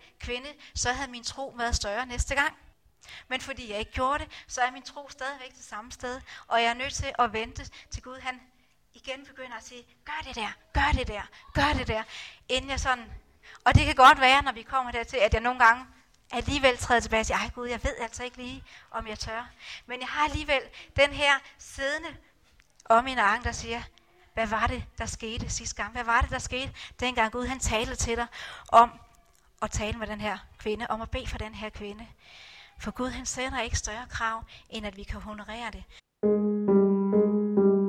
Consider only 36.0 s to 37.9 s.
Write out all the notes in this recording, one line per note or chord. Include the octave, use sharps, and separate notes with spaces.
G#3
G3
G#3
G3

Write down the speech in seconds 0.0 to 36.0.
kvinde, så havde min tro været større næste gang. Men fordi jeg ikke gjorde det, så er min tro stadigvæk det samme sted, og jeg er nødt til at vente til Gud, han igen begynder at sige, gør det der, gør det der, gør det der, inden jeg sådan og det kan godt være, når vi kommer dertil, at jeg nogle gange alligevel træder tilbage og siger, ej Gud, jeg ved altså ikke lige, om jeg tør. Men jeg har alligevel den her siddende om min arm, der siger, hvad var det, der skete sidste gang? Hvad var det, der skete, dengang Gud han talte til dig om at tale med den her kvinde, om at bede for den her kvinde? For Gud han sender ikke større krav, end at vi kan honorere det.